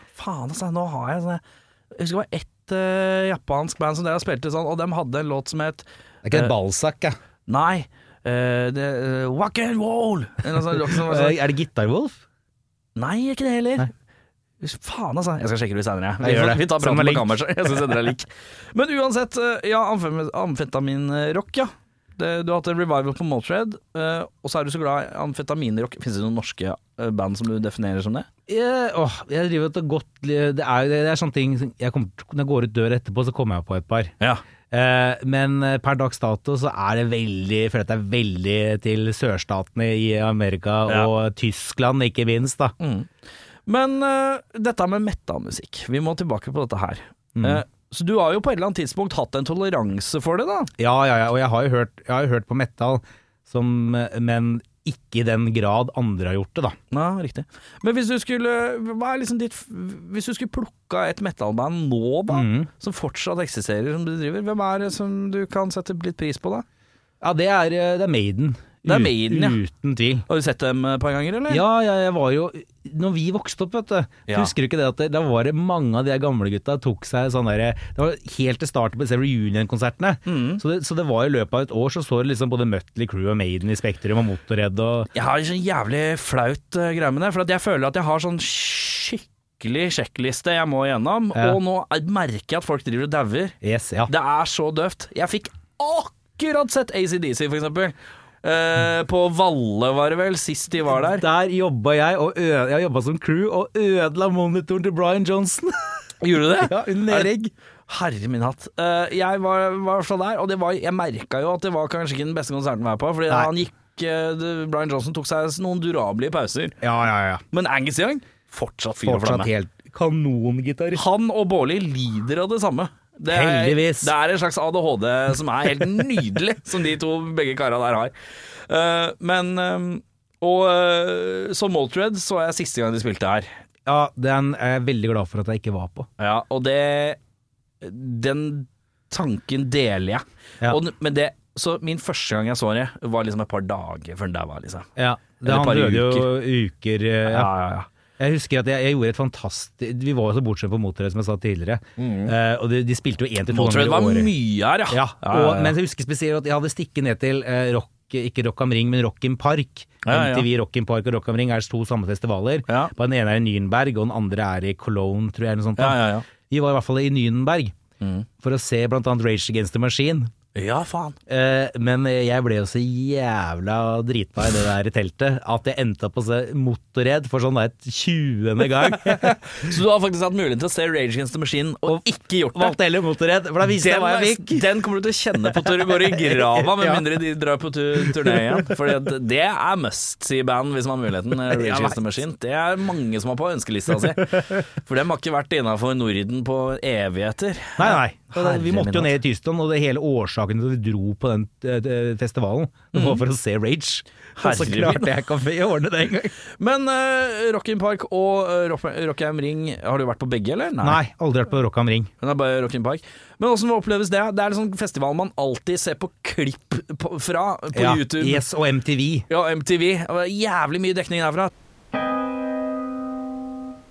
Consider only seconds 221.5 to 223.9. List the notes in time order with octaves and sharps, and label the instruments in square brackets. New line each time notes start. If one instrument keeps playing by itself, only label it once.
[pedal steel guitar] C4 B4 D#5 G5 G#5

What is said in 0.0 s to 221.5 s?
Faen, altså, nå har jeg sånn Jeg husker det var ett uh, japansk band som dere spilte sånn, og de hadde en låt som het Det er ikke uh, en Balzac, ja. Nei, uh, det, uh, Wack and var sånn- Eh, Er det Gitarwolf? Nei, ikke det heller. Nei. Faen, altså. Jeg skal sjekke det litt seinere. Vi. Vi tar praten på kammerset. Jeg skal sende deg link. Men uansett, eh, ja, amfetaminrock, ja. Det, du har hatt en revival på Motred, uh, og så er du så glad i amfetaminrock. Finnes det noen norske eh, band som du definerer som det? Jeg, åh, jeg driver et godt Det er, det er sånne ting jeg kommer, Når jeg går ut dør etterpå, så kommer jeg på et par. Ja. Uh, men eh, per dags dato så er det veldig Jeg føler at det er veldig til sørstatene i Amerika Ja. og Tyskland, ikke minst. da Men uh, dette med metal-musikk, vi må tilbake på dette her. Mm. Uh, så du har jo på et eller annet tidspunkt hatt en toleranse for det, da? Ja, ja, ja, og jeg har jo hørt, har jo hørt på metal, som, men ikke i den grad andre har gjort det, da. Ja, riktig. Men hvis du skulle Hva er liksom ditt Hvis du skulle plukka et metalband nå, da, mm. som fortsatt eksisterer, som du driver, hvem er det som du kan sette litt pris på, da? Ja, det er, eh, det er Maiden. Det er Maiden, ja. Uten tvil. Har du sett dem et par ganger, eller? Ja, jeg, jeg var jo Når vi vokste opp, vet du. Ja. Husker du ikke det at det, da var det mange av de gamle gutta tok seg sånn derre Det var helt til starten på disse reunion-konsertene. Mm. Så, så det var i løpet av et år så så det liksom både Mutley Crew og Maiden i Spektrum og Motorhead og Jeg har sånn jævlig flaut uh, greie med det, for jeg føler at jeg har sånn skikkelig sjekkliste jeg må igjennom, Ja. og nå er- merker jeg at folk driver og dauer. Yes, ja. Det er så døvt. Jeg fikk akkurat sett ACDC, for eksempel. Eh, på Valle, var det vel, sist de var der. Der jobba jeg, og jeg jobba som crew, og ødela monitoren til Brian Johnson. Gjorde du det? ja, under Er nedregg. Herre min hatt. Eh, jeg var, var så der, og det var, jeg merka jo at det var kanskje ikke den beste konserten å være på. Fordi Nei. han gikk eh, Brian Johnson tok seg noen durablige pauser. Ja, ja, ja. Men Angus Young fortsatt fyr og Fortsatt flamme. helt kanongitarist. Han og Bårli lider av det samme. Det er, Heldigvis. Det er en slags ADHD som er helt nydelig, som de to begge kara der har. Uh, men um, Og uh, som Moltred så jeg siste gang de spilte her. Ja, den er jeg veldig glad for at jeg ikke var på. Ja, og det Den tanken deler jeg. Ja. Og, men det Så min første gang jeg så det, var liksom et par dager før den der var, liksom. Ja, det, Eller han et par døde jo uker Ja, ja. ja, ja. Jeg husker at jeg, jeg gjorde et fantastisk Vi var jo så bortsett på Motorhead, som jeg sa tidligere. Eh, og de, de spilte jo én til to ganger i var Motorhead var mye her, ja. Ja, og. Men jeg husker spesielt at jeg hadde stikket ned til uh, rock, ikke Rock am Ring, men Rock in Park. Ja, ja. MTV Rock in Park og Rock am Ring er to samme festivaler. Ja. På Den ene er i Nürnberg, og den andre er i Cologne, tror jeg. Eller noe sånt, Ja, ja, ja. Vi var i hvert fall i Nürnberg Mm. for å se blant annet Rage Against the Machine. Ja, faen. Eh, men jeg ble jo så jævla dritbra i det der teltet at jeg endte opp å se Motorhead for sånn der 20. gang. Så du har faktisk hatt muligheten til å se Rage Against the Machine og, ikke gjort det? Valgte heller Motorhead, for da visste jeg hva jeg fikk. den kommer du til å kjenne på til du går i grava, med Ja. mindre de drar på tu- turné igjen. For det er must-see-band hvis man har muligheten. Rage Against the Machine. Det er mange som har på ønskelista si. For dem har ikke vært innafor Norden på evigheter. Nei, nei. Herre vi måtte jo ned i Tyskland, og det hele årsaken til at vi dro på den eh, festivalen, det var for å se Rage. Og så Mhm. Klarte jeg ikke å ordne det engang. Men uh, Rockin Park og uh, Rock, Rockheim Ring, har du vært på begge, eller? Nei, aldri vært på Rock am Ring. Men det er bare Rockin Park. Men åssen oppleves det? Det er en sånn festival man alltid ser på klipp på, fra på Ja, YouTube. Yes og MTV. Ja, MTV. Jævlig mye dekning derfra.